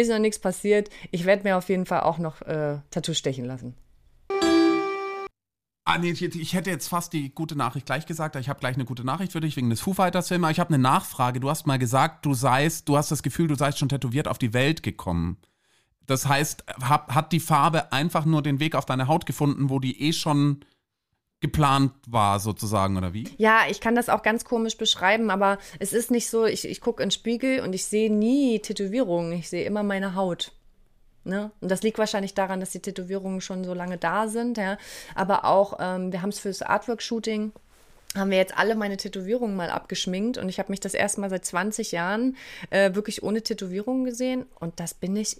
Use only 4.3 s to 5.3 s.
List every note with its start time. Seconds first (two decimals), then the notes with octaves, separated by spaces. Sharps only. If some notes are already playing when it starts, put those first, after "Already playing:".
Already playing: G4
4.42 E4